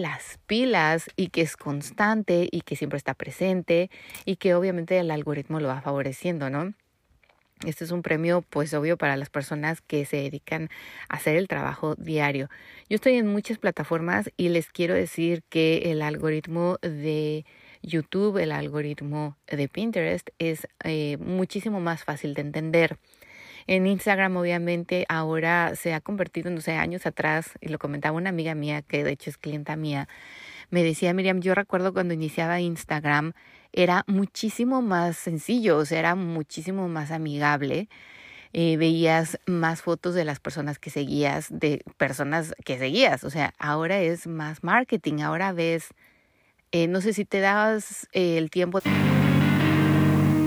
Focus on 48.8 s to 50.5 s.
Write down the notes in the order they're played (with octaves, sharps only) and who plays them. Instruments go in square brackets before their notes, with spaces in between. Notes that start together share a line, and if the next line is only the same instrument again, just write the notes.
[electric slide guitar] G2 D3 G3 A#3 D4
C4
C#4
D4
G2 D3 G3 A#3 D#4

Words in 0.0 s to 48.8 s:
las pilas y que es constante y que siempre está presente y que obviamente el algoritmo lo va favoreciendo, ¿no? Este es un premio, pues obvio, para las personas que se dedican a hacer el trabajo diario. Yo estoy en muchas plataformas y les quiero decir que el algoritmo de YouTube, el algoritmo de Pinterest es eh, muchísimo más fácil de entender. En Instagram, obviamente, ahora se ha convertido, no sé, años atrás, y lo comentaba una amiga mía, que de hecho es clienta mía, me decía, Miriam, yo recuerdo cuando iniciaba Instagram, era muchísimo más sencillo, o sea, era muchísimo más amigable. Eh, veías más fotos de las personas que seguías, de personas que seguías. O sea, ahora es más marketing, ahora ves, eh, no sé si te das eh, el tiempo